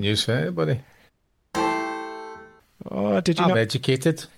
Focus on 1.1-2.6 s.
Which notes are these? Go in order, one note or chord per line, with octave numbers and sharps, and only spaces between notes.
A3 E4 G4 C5 A5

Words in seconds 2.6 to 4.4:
Oh, did you I'm not? educated.